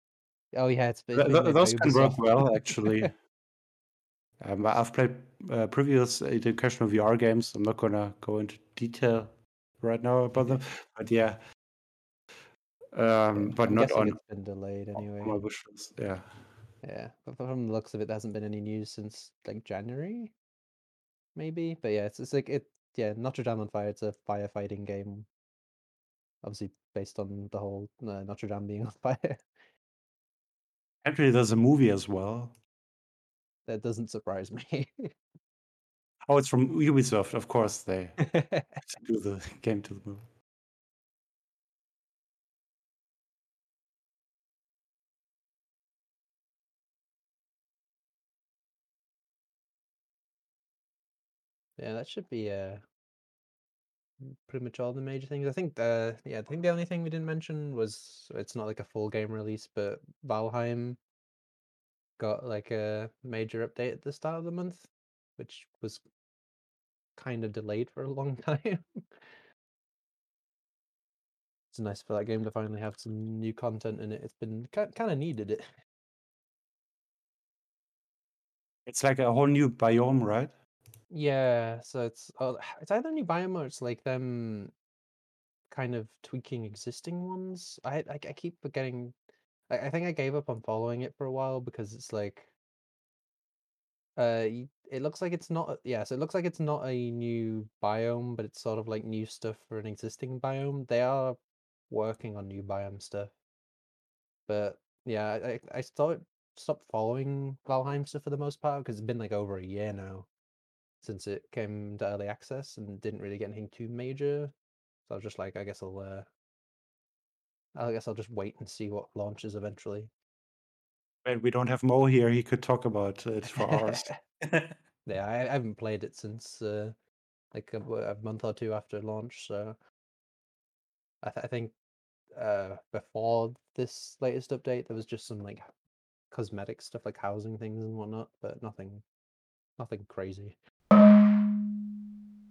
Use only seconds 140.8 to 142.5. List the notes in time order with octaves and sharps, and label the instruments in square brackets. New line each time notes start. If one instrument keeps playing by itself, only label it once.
[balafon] G#3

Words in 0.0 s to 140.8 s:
Oh yeah, it's, Th- being th- made those can work well actually. um, I've played uh, previous educational VR games. I'm not gonna go into detail right now about them, but yeah, um, but I'm not on it's been delayed anyway. my wish list. Yeah. Yeah, but from the looks of it, there hasn't been any news since like January, maybe. But yeah, it's it's like it. Yeah, Notre Dame on Fire. It's a firefighting game, obviously based on the whole uh, Notre Dame being on fire. Actually, there's a movie as well. that doesn't surprise me. Oh, it's from Ubisoft, of course. They do the game to the movie. Yeah, that should be uh pretty much all the major things. I think uh yeah, I think the only thing we didn't mention was it's not like a full game release, but Valheim got like a major update at the start of the month, which was kind of delayed for a long time. it's nice for that game to finally have some new content in it. It's been kind of needed it. It's like a whole new biome, right? Yeah, so it's uh, it's either new biome or it's like them kind of tweaking existing ones. I I, I keep forgetting. I, I think I gave up on following it for a while because it's like, uh, it looks like it's not. Yeah, so it looks like it's not a new biome, but it's sort of like new stuff for an existing biome. They are working on new biome stuff, but yeah, I I started stopped following Valheim stuff for the most part because it's been like over a year now since it came to early access and didn't really get anything too major. So I was just like, I guess I'll, uh, I guess I'll just wait and see what launches eventually. And we don't have Mo here; he could talk about it for hours. yeah, I, haven't played it since uh, like a, a, month or two after launch. So I, th- I think uh, before this latest update, there was just some like cosmetic stuff, like housing things and whatnot, but nothing, nothing crazy.